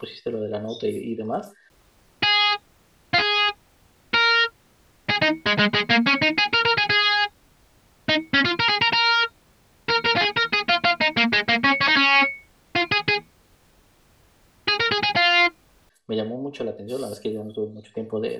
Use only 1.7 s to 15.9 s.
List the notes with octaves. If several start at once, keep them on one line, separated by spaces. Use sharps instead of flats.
G#4
F4
G#4
A#4
G#4
D#4
G#3
G#3
G#3
A#3
C#4
D#4
G#4
A#4
A#4
G#4
G#4
D#4
C#4
F4
A#4
G#4
A#4
A#4
A#4
A#4
F4
G#4
A#4
G#4
F4
F4
D#4
A#3
G#3
A#3
C#4
C#4
D#4
C#4
F4
G#4
G#4
G#4
A#4
G#4
G#4
F4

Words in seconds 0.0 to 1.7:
pusiste lo de la nota y, demás,